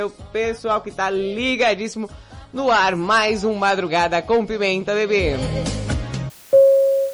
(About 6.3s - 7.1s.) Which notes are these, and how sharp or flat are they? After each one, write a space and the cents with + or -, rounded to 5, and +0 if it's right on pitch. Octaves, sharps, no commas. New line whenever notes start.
C#5 -30